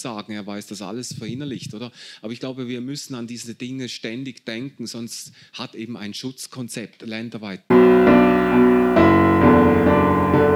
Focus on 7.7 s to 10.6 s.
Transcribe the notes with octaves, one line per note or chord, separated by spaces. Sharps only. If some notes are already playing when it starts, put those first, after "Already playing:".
Already playing: B1 B2 C4
B1 D4
B2
F#1 E4
E2 D3
F#1 D4
D3